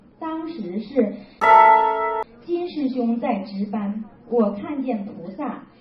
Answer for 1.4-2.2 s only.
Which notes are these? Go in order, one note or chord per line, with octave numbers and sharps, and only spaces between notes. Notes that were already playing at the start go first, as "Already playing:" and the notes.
A4 A#4 E5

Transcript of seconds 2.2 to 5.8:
金师兄在值班，我看见菩萨，